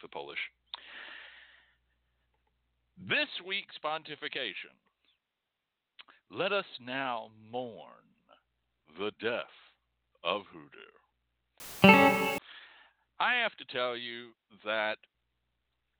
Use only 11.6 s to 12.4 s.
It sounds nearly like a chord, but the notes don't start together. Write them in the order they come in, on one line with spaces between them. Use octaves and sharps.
G3 A4 C#4